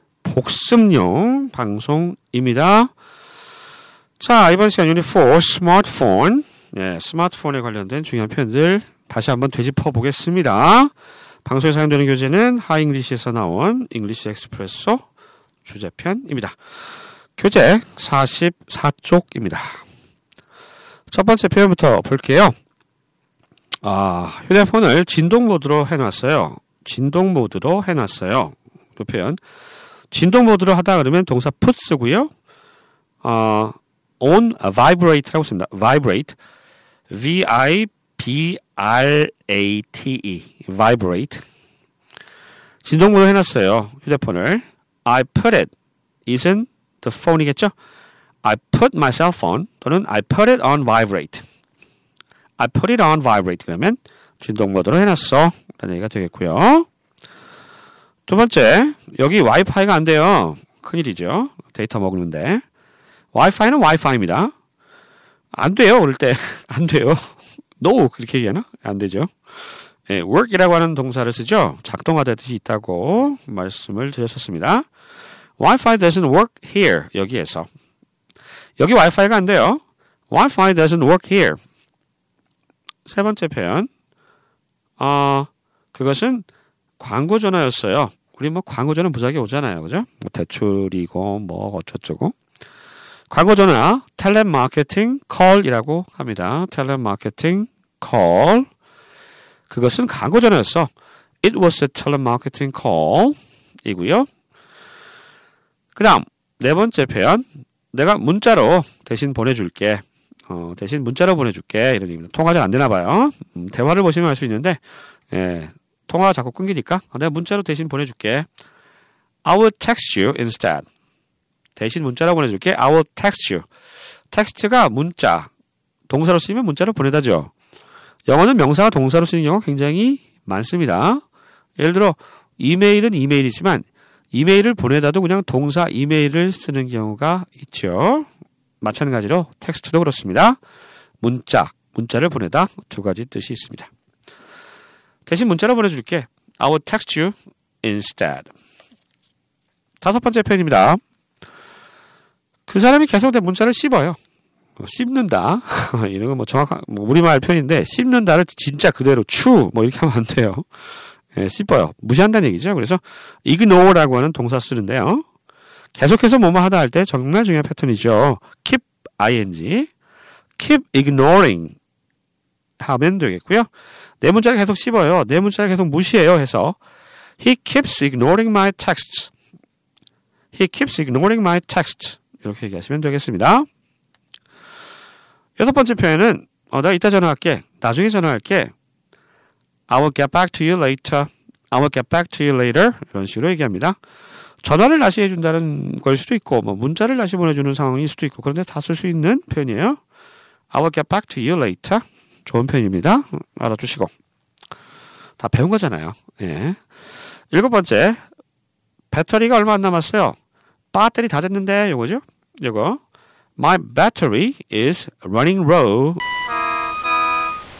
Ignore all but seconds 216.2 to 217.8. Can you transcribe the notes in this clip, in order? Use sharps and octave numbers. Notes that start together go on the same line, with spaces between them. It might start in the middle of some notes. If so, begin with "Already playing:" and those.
Already playing: B5
A#3 E4 D#6
B3 E4 D#6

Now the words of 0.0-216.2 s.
복습용 방송입니다. 자, 이번 시간 유닛 4 스마트폰. 네, 스마트폰에 관련된 중요한 표현들 다시 한번 되짚어 보겠습니다. 방송에 사용되는 교재는 Hi English에서 나온 English Expresso 주제편입니다. 교재 44쪽입니다. 첫 번째 표현부터 볼게요. 아, 휴대폰을 진동 모드로 해놨어요. 진동 모드로 해놨어요. 그 표현. 진동 모드로 하다 그러면 동사 put 쓰고요. 어, on vibrate라고 씁니다. vibrate. V-I-B-R-A-T-E. vibrate. 진동 모드 해놨어요. 휴대폰을. I put it. isn't the phone이겠죠? I put my cell phone 또는 I put it on vibrate. I put it on vibrate 그러면 진동 모드로 해놨어 라는 얘기가 되겠고요. 두 번째 여기 와이파이가 안 돼요. 큰일이죠. 데이터 먹는데 와이파이는 와이파이입니다. 안 돼요. 그럴 때안 돼요. No 그렇게 얘기하나? 안 되죠. 예, work이라고 하는 동사를 쓰죠. 작동하듯이 있다고 말씀을 드렸었습니다. Wi-Fi doesn't work here. 여기에서. 여기 와이파이가 안 돼요. Wi-Fi doesn't work here. 세 번째 표현. 어, 그것은 광고 전화였어요. 우리 뭐 광고 전화 무작위 오잖아요. 그죠? 뭐 대출이고 뭐 어쩌고저쩌고. 광고 전화 텔레마케팅 콜이라고 합니다. 텔레마케팅 콜. 그것은 광고 전화였어. It was a telemarketing call 이고요. 그 다음 네 번째 표현 내가 문자로 대신 보내줄게 어, 대신 문자로 보내줄게 이런 얘기입니다. 통화 잘안 되나 봐요. 음, 대화를 보시면 알수 있는데 예, 통화가 자꾸 끊기니까 어, 내가 문자로 대신 보내줄게 I will text you instead 대신 문자로 보내줄게 I will text you 텍스트가 문자 동사로 쓰이면 문자로 보내다죠. 영어는 명사가 동사로 쓰이는 경우가 굉장히 많습니다. 예를 들어 이메일은 이메일이지만 이메일을 보내다도 그냥 동사 이메일을 쓰는 경우가 있죠. 마찬가지로 텍스트도 그렇습니다. 문자, 문자를 보내다 두 가지 뜻이 있습니다. 대신 문자로 보내줄게. I will text you instead. 다섯 번째 표현입니다. 그 사람이 계속 내 문자를 씹어요. 씹는다. 이런 건뭐 정확한, 뭐 우리말 표현인데, 씹는다를 진짜 그대로 추, 뭐 이렇게 하면 안 돼요. 예, 씹어요. 무시한다는 얘기죠. 그래서 ignore라고 하는 동사 쓰는데요. 계속해서 뭐뭐 하다 할때 정말 중요한 패턴이죠. keep ing, keep ignoring 하면 되겠고요. 내 문자를 계속 씹어요. 내 문자를 계속 무시해요. 해서 he keeps ignoring my texts. he keeps ignoring my text. 이렇게 얘기하시면 되겠습니다. 여섯 번째 표현은 어, 나 이따 전화할게. 나중에 전화할게. I will get back to you later. I will get back to you later. 이런 식으로 얘기합니다. 전화를 다시 해준다는 걸 수도 있고, 뭐 문자를 다시 보내주는 상황일 수도 있고, 그런데 다쓸수 있는 표현이에요. I will get back to you later. 좋은 표현입니다. 알아주시고. 다 배운 거잖아요. 예. 일곱 번째. 배터리가 얼마 안 남았어요. 배터리 다 됐는데, 요거죠? 요거. My battery is running low,